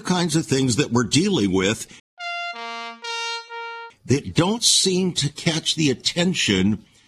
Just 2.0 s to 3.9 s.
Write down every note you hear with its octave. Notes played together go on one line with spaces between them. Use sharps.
F5
A#3
A#4
A#4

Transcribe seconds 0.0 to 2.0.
kinds of things that we're dealing with